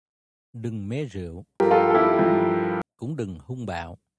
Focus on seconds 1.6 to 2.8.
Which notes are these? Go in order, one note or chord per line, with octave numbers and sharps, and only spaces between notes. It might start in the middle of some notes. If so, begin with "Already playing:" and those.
Already playing: G2 F3 F4 G4 A4 A#4
F4 A4
A4
E4 G4
G2 F3